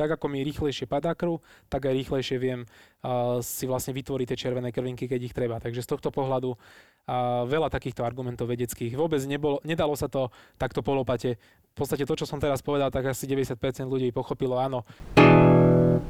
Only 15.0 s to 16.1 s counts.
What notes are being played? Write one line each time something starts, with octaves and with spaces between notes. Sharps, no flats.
B2 E3 D4 G#4